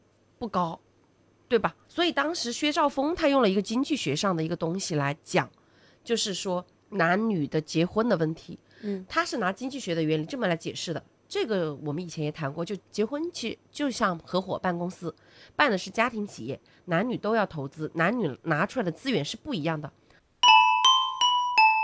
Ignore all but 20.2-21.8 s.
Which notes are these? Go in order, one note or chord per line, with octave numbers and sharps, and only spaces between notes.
B5
A5
C6
B5
A5